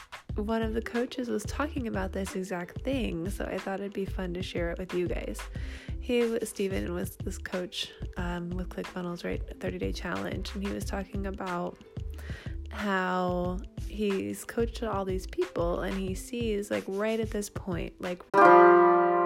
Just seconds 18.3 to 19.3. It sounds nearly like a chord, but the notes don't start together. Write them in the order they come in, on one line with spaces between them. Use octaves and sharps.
G3 G4 F4 F3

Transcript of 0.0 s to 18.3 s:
one of the coaches was talking about this exact thing. So I thought it'd be fun to share it with you guys. He, Steven, was this coach um, with ClickFunnels, right? 30 day challenge. And he was talking about how he's coached all these people and he sees like right at this point like